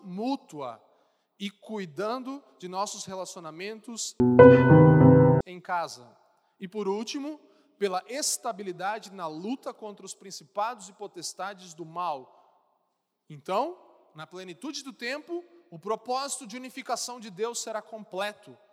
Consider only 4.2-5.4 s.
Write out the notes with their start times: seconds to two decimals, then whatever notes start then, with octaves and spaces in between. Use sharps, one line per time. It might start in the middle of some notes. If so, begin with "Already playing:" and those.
Already playing: B2
4.39 C3 B4
4.70 D#3
5.01 C3